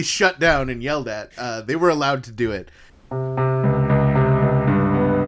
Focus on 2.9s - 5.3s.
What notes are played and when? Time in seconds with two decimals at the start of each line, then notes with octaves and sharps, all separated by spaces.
3.11 C3
3.37 C3
3.64 C#2
3.89 C#2
4.15 C3
4.42 C#2
4.67 G2
4.94 B3